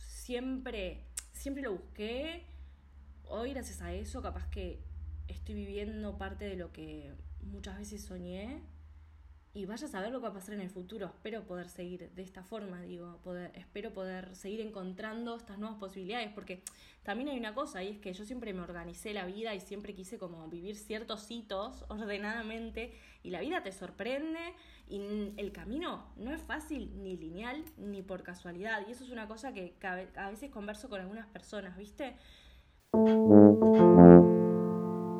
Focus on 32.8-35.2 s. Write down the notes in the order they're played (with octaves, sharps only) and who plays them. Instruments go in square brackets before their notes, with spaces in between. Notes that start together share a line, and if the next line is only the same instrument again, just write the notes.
[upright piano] A3
[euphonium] G#2
[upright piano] A3
F3
[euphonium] F2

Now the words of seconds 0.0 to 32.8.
Siempre, siempre lo busqué. Hoy, gracias a eso, capaz que estoy viviendo parte de lo que muchas veces soñé y vaya a saber lo que va a pasar en el futuro. Espero poder seguir de esta forma, digo, poder, espero poder seguir encontrando estas nuevas posibilidades, porque también hay una cosa, y es que yo siempre me organicé la vida y siempre quise como vivir ciertos hitos ordenadamente, y la vida te sorprende, y el camino no es fácil, ni lineal, ni por casualidad, y eso es una cosa que a veces converso con algunas personas, ¿viste?